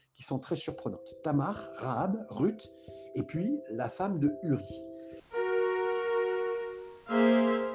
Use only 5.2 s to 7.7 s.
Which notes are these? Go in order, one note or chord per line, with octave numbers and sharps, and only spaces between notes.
F#4 A#4
A#3 G#4 C5 E5 F5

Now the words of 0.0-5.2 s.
qui sont très surprenantes. Tamar, Rahab, Ruth, et puis la femme de Uri.